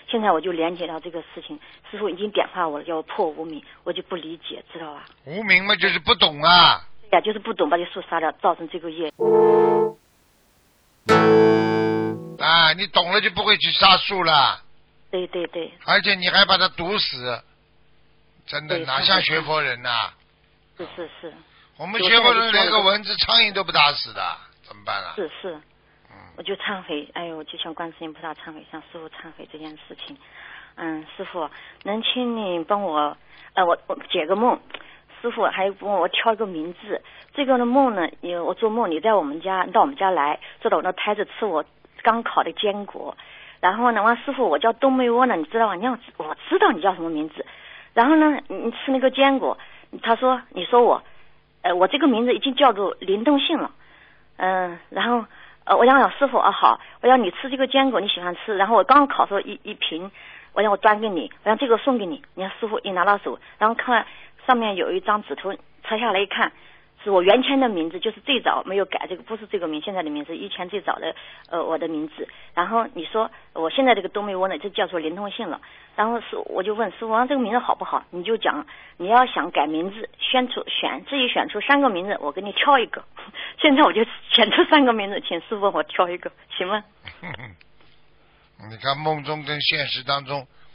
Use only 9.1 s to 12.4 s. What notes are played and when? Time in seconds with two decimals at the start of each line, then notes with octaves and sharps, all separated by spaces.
9.21 D#3 G#3 F4 A4
11.09 A2 E3 F#3 A3